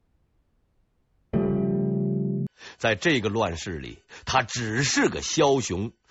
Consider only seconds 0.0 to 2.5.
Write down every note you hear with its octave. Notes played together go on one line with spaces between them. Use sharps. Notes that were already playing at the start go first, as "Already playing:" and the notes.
C#3 F3 G3 A3